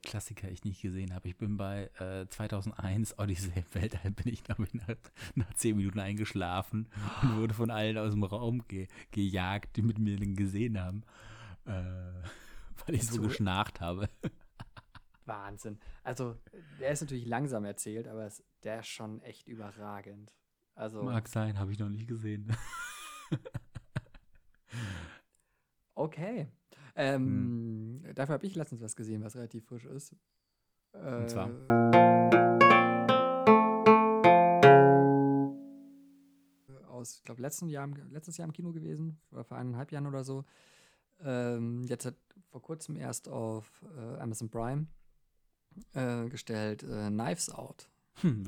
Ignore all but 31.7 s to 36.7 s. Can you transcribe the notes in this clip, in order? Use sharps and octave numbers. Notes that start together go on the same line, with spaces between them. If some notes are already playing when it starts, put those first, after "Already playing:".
Already playing: A#2
F3
A#2
C#5
C4 D5
C4
A3
A3
F3
C#3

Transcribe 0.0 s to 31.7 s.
Klassiker ich nicht gesehen habe. Ich bin bei äh, 2001 Odyssey im Weltall, bin ich glaube ich nach, nach zehn Minuten eingeschlafen und wurde von allen aus dem Raum ge gejagt, die mit mir den gesehen haben, äh, weil ich so So- geschnarcht habe. Wahnsinn. Also, der ist natürlich langsam erzählt, aber es, der ist schon echt überragend. Also, Mag sein, habe ich noch nicht gesehen. okay. Ähm, Hm. Dafür habe ich letztens was gesehen, was relativ frisch ist. Äh, zwar?